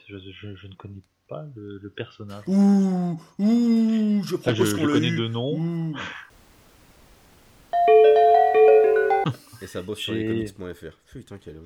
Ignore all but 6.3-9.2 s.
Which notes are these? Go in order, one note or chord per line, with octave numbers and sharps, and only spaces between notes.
F5
A4
D5
F5
F#5
A4
C#5
G4
F#6
G5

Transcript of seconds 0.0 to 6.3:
Je, je- je ne connais pas le, le personnage. Ouh, ouh, je propose qu'on le connais de nom.